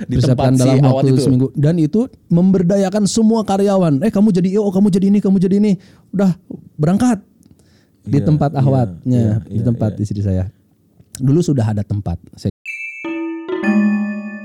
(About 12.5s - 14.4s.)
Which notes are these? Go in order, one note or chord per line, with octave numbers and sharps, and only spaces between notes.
C#7 D7 E7
E4
E4 F#4
G#3 A3 A6 D#7